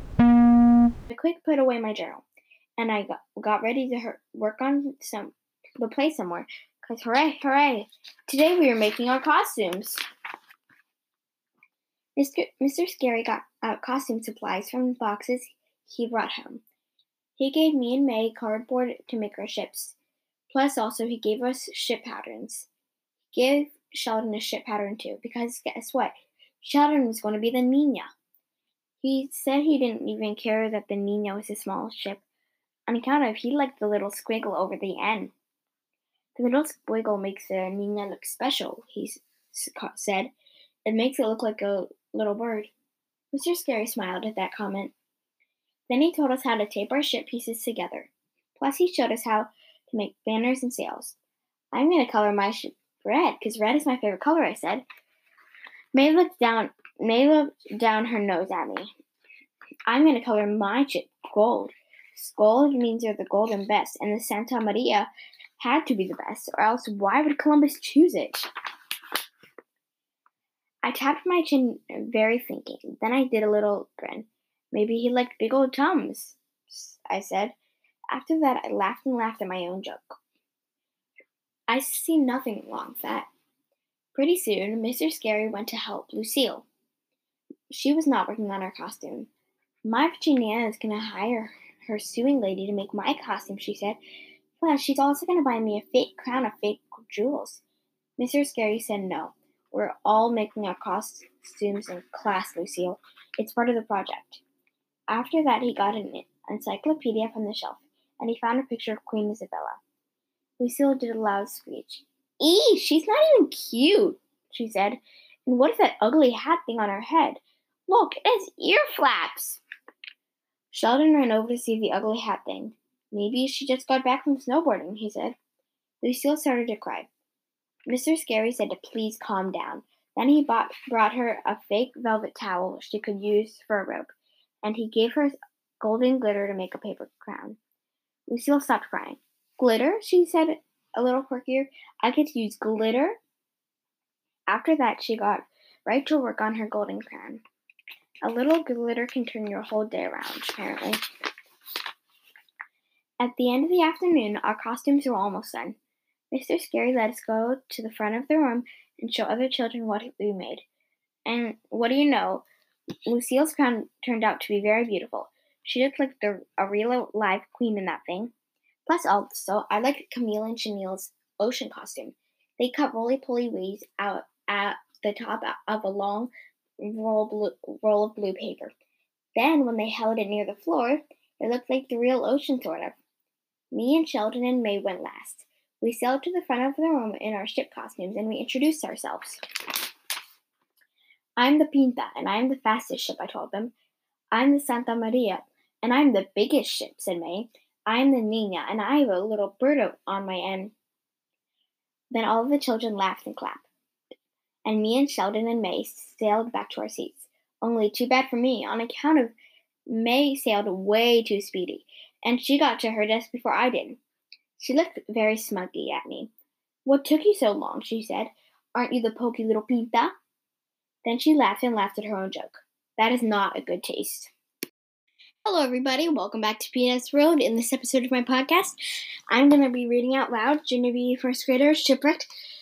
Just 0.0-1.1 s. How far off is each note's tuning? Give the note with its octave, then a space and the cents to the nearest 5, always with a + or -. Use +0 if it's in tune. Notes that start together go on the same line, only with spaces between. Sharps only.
A#3 +35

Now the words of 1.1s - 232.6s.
I quick put away my journal, and I got, got ready to work on some the play somewhere. Cause hooray, hooray! Today we are making our costumes. Mr. Mr. Scary got out costume supplies from boxes he brought home. He gave me and May cardboard to make our ships. Plus, also, he gave us ship patterns. He gave Sheldon a ship pattern too, because guess what? Sheldon was going to be the Nina. He said he didn't even care that the Nina was a small ship, on account of he liked the little squiggle over the N. The little squiggle makes the Nina look special, he said. It makes it look like a little bird. Mr. Scary smiled at that comment. Then he told us how to tape our ship pieces together. Plus, he showed us how to make banners and sails. I'm going to color my ship red, because red is my favorite color, I said. May looked down May looked down her nose at me. I'm going to color my ship gold. Gold means you're the golden best, and the Santa Maria had to be the best, or else why would Columbus choose it? I tapped my chin, very thinking. Then I did a little grin. Maybe he liked big old tums, I said. After that, I laughed and laughed at my own joke. I see nothing wrong with that. Pretty soon, Mr. Scary went to help Lucille. She was not working on her costume. My Virginia is going to hire her sewing lady to make my costume, she said. Plus, she's also going to buy me a fake crown of fake jewels. Mr. Scary said no. We're all making our costumes in class, Lucille. It's part of the project. After that, he got an encyclopedia from the shelf, and he found a picture of Queen Isabella. Lucille did a loud screech. Ee, she's not even cute, she said. And what is that ugly hat thing on her head? Look, it has ear flaps. Sheldon ran over to see the ugly hat thing. Maybe she just got back from snowboarding, he said. Lucille started to cry. Mr. Scary said to please calm down. Then he bought, brought her a fake velvet towel she could use for a rope, and he gave her golden glitter to make a paper crown. Lucille stopped crying. Glitter? she said a little quirkier. I get to use glitter? After that, she got right to work on her golden crown. A little glitter can turn your whole day around, apparently. At the end of the afternoon, our costumes were almost done. Mr. Scary let us go to the front of the room and show other children what we made. And what do you know? Lucille's crown turned out to be very beautiful. She looked like the, a real live queen in that thing. Plus, also, I like Camille and Chenille's ocean costume. They cut roly poly waves out at the top of a long roll, blue, roll of blue paper. Then, when they held it near the floor, it looked like the real ocean, sort of. Me and Sheldon and May went last. We sailed to the front of the room in our ship costumes and we introduced ourselves. I'm the Pinta, and I'm the fastest ship, I told them. I'm the Santa Maria, and I'm the biggest ship, said May. I'm the Nina, and I have a little bird on my end. Then all of the children laughed and clapped. And me and Sheldon and May sailed back to our seats. Only too bad for me, on account of May sailed way too speedy, and she got to her desk before I did. She looked very smugly at me. What took you so long? she said. Aren't you the poky little pinta? Then she laughed and laughed at her own joke. That is not a good taste. Hello, everybody. Welcome back to PS Road. In this episode of my podcast, I'm going to be reading out loud Junie B. First Grader Shipwrecked,